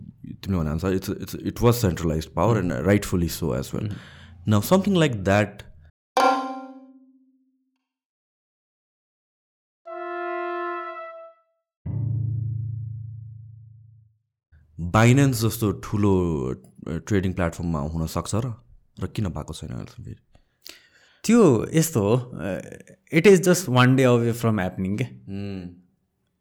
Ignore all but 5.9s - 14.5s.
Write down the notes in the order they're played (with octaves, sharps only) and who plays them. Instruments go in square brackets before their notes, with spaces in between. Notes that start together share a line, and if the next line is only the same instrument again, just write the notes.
[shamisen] C4 C#4
[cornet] F4 [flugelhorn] E5
[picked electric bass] F2 A2 C#3 D4